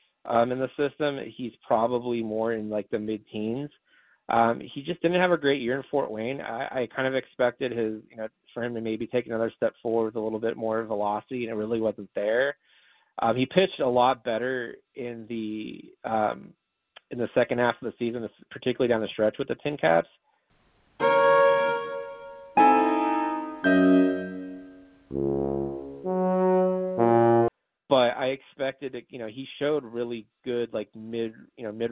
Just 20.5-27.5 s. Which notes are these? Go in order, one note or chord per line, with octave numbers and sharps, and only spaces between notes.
A#4 C#5
C4 D#4 E4 A4 G#5
F#2 D#5 E5 G6
C#2
F#3
A#2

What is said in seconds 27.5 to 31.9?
But I expected, it, you know, he showed really good like mid, you know, mid